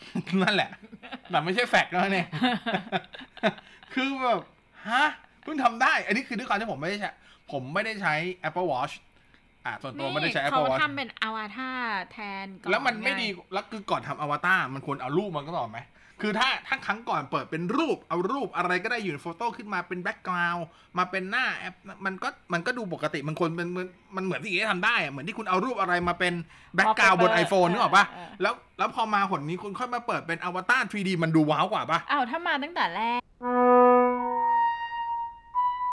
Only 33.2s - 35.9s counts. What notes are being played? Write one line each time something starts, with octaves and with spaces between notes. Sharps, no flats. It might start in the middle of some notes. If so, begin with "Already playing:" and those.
B3
A#5
B5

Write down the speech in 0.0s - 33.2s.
นั่นแหละแต่ไม่ใช่แฟกต์แล้วเนี่ยคือแบบฮะเพิ่งทำได้ อันนี้คือด้วยความที่ผมไม่ได้ใช้ผมไม่ได้ใช้ Apple Watch อ่าส่วนตัวไม่ได้ใช้เขา Apple Watch ทำเป็นอวตาร แทนก่อนแล้วมันไม่งดี แล้วคือก่อนทำอวตารมันควรเอารูปมันก็ต่อกไหมคือถ้าถ้าครั้งก่อนเปิดเป็นรูปเอารูปอะไรก็ได้อยู่ในโฟโต้ขึ้นมาเป็นแบ็กกราวด์มาเป็นหน้าแอปมันก็มันก็ดูปกติมันควรเป็นมันมันเหมือนที่เอ๋ทำได้อะเหมือนที่คุณเอารูปอะไรมาเป็น แบ็กกราวด์บน iPhone นึกออกปะ แล้วแล้วพอมาหนนี้คุณค่อยมาเปิดเป็นอวตาร 3D มันดูว้าวกว่าปะอ้าวถ้ามาตั้งแต่แร